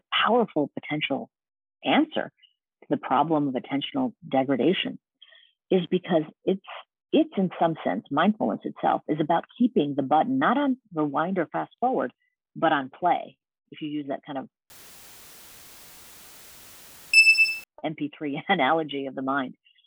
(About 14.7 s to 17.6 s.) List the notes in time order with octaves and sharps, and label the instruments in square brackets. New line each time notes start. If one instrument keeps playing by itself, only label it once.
[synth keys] E7